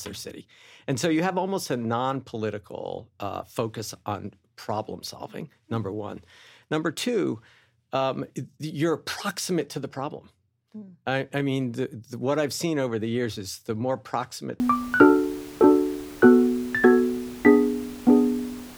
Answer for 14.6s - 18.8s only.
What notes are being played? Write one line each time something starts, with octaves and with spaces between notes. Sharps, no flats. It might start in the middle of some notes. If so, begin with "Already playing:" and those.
Already playing: B3
D6
F#6
D4 F#4 A4 F6
D4 F#4 A4
B3 F#4 A4 F#6
A6
B3 F#4 A4 G#6
B3 D4 G#4 B6
B3 D4 G#4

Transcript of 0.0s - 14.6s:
their city. And so you have almost a non political uh, focus on problem solving, number one. Number two, um, you're proximate to the problem. Mm. I, I, mean, the, the, what I've seen over the years is the more proximate